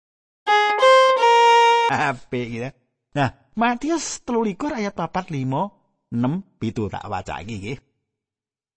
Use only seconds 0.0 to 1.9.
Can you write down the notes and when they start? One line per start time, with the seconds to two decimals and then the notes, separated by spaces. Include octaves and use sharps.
0.47 G#4
0.80 C5
1.18 A#4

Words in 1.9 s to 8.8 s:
apik gitu nah Matius 13 ayat 4 5 6 pitu tak waca iki nggih.